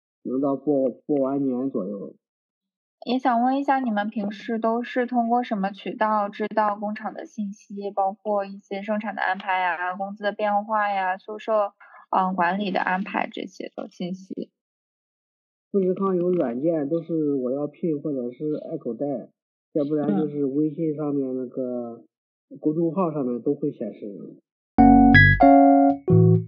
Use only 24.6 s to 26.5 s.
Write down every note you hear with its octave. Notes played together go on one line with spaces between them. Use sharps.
G1 A#3 C#4 F#5
G1 G#6 B6
C#4 C#5 F5 F#5
A2 E3 F#4